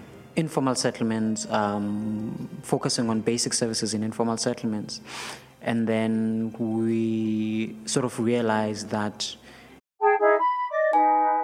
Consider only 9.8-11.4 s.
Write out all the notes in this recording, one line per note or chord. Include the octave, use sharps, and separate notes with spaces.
G#4 G5 A5
D#4 E4 G#4
B5
D5 D#5 D6
D#4 B4 G#5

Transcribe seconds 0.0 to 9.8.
informal settlements, um, focusing on basic services in informal settlements. And then we sort of realized that